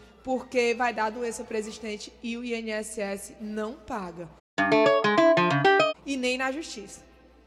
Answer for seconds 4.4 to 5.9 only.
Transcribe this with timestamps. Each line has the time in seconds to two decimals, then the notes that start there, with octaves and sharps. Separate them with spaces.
4.58 G2
4.72 A3
4.86 C#5
5.04 G#3
5.17 E4
5.37 F3
5.50 C#3
5.64 G4
5.79 D#5